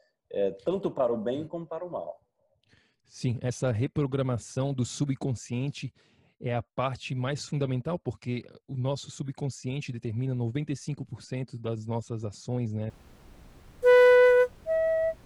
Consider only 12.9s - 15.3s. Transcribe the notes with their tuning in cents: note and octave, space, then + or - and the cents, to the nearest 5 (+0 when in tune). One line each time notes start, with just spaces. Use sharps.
B4 +10
E5 -35